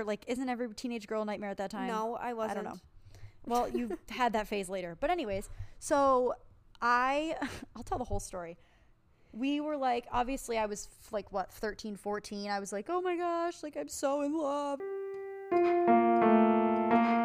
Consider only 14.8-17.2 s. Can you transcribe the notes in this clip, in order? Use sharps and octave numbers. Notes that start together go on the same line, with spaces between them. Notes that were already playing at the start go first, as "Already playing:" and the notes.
Already playing: G4
F4
A#3
A3
A#3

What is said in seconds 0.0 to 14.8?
Like, isn't every teenage girl a nightmare at that time? No, I I wasn't. I don't know. Well, you had that phase later. But anyways, so I I'll tell the whole story. We were like obviously I was like what 13, 14. I was like, "Oh my gosh, like I'm so in love.